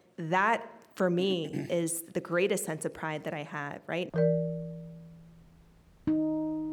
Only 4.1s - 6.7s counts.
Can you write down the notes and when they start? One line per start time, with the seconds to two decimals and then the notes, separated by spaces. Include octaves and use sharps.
4.14 E3 A#4 D5
6.07 D#4